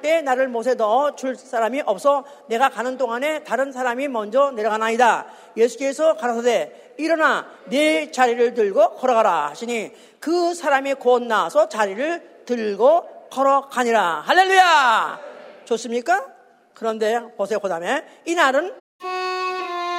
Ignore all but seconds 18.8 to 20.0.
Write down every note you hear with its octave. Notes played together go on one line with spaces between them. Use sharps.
F#4
F4